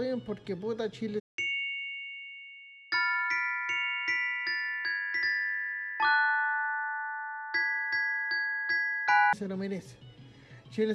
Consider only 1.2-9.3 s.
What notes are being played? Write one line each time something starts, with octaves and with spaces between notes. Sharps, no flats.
C#7 F7
B5 F6 A6 C#7
B6 D7
C#7 F7
B6 D7
A6
G#6
B6
A6
A5 D6 F#6 A6
G#6 B6
G#6 B6
G#6
G#6 B6
G#5 B5 F#6 B6 D7